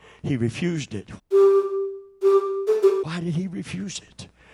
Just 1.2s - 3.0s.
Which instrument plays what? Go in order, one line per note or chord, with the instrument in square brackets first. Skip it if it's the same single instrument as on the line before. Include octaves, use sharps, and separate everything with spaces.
[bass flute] G4
G4
A4
G4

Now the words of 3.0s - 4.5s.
Why did he refuse it?